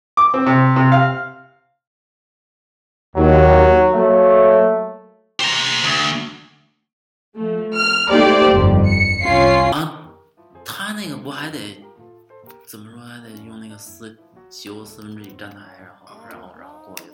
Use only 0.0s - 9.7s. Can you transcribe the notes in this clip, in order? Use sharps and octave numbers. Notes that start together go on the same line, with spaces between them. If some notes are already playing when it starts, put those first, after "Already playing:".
D6
C4
C3
C3
F5
D#2 F#3
F#3 A3 A#3 C#5
C5 A#5
D2
F3 A3
F6
A3 A#3 D#4 G4 C5 D5
G1 F2
C#7
C2 C#4 F4 C7